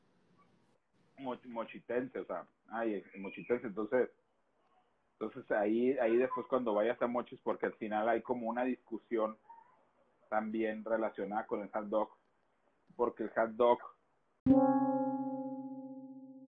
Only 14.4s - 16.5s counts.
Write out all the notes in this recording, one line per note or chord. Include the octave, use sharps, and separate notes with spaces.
C4 C#4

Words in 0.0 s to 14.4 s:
mochitense, o sea, ay, mochitense, entonces, entonces ahí, ahí después cuando vayas a mochis, porque al final hay como una discusión también relacionada con el hot dog, porque el hot dog,